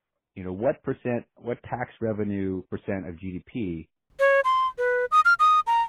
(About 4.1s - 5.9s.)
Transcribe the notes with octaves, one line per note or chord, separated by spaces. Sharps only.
C#5
C6
B4
D#6
F6
D#6
A#5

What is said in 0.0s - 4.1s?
You know, what percent, what tax revenue percent of GDP